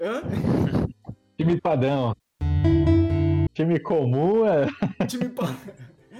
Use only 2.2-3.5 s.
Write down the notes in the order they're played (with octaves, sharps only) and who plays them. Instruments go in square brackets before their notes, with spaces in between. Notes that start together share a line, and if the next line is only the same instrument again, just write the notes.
[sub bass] E2 [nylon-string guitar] D3
[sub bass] F#2
[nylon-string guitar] E4
[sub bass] E2
[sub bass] F#2 [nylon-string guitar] E4
[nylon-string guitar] D3